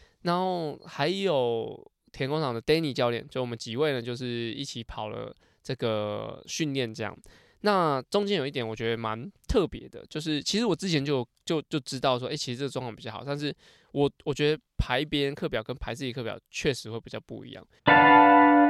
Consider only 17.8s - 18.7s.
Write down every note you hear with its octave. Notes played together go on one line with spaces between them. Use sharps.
D4 B4 F5 F#5 A5